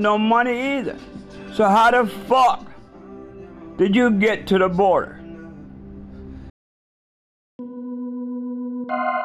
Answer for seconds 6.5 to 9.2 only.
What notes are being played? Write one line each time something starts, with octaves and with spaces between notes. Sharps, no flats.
B3
D#5 F5 F#5 C6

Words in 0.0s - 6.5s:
no money either. So how the fuck did you get to the border?